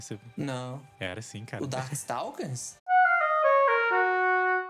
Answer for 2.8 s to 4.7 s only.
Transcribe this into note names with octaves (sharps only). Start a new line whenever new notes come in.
F#5
F5
D#5
C#5
A#4
F#4